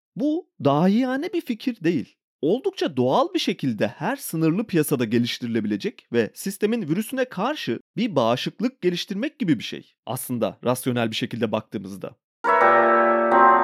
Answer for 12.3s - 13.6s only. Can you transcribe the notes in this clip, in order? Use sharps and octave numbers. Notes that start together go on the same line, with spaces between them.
A#4 B4 C#5 E5
A#2 G4 A4
F3 F#3 C4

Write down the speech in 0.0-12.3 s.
Bu dahiyane bir fikir değil oldukça doğal bir şekilde her sınırlı piyasada geliştirilebilecek ve sistemin virüsüne karşı bir bağışıklık geliştirmek gibi bir şey. Aslında rasyonel bir şekilde baktığımızda.